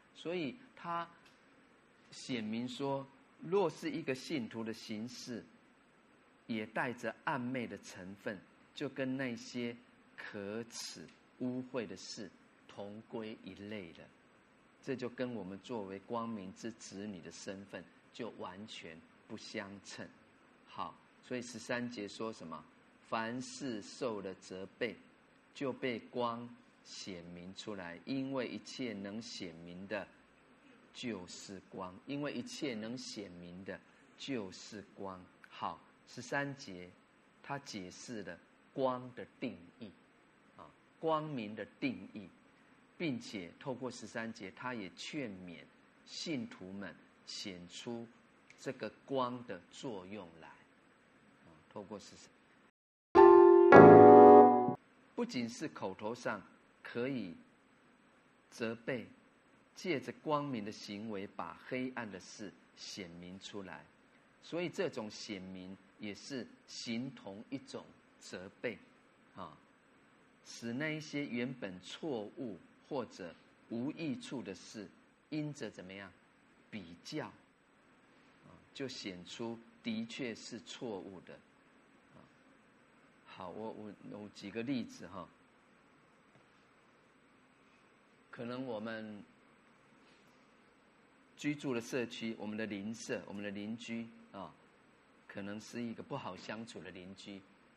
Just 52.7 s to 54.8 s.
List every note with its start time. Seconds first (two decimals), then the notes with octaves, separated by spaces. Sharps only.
53.15 F4 G4 A5
53.72 A1 G2 B3 C#4 D4 F#4 G#4